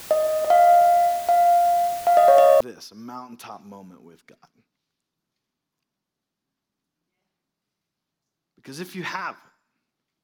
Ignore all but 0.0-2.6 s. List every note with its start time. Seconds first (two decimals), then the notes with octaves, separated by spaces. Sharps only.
0.11 D#5
0.45 D#5
0.50 F5
1.29 F5
2.07 F5
2.17 D#5
2.28 C#5
2.38 D#5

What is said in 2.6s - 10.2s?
this, a mountaintop moment with God? Because if you haven't,